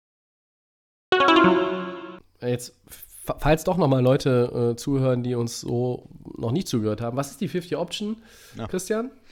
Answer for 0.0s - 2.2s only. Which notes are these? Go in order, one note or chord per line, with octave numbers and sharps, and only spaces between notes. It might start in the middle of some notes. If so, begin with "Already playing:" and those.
F#4
C#4
E4
F4
F#3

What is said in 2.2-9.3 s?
Jetzt, falls doch noch mal Leute äh, zuhören, die uns so noch nicht zugehört haben, was ist die 50 Option, Ja. Christian?